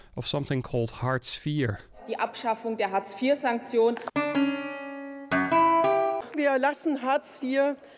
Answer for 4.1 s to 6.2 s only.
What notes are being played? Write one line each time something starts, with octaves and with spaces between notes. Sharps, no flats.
D4
C#4
F#2
E4
G4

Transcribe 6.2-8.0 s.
Wir lassen Hartz IV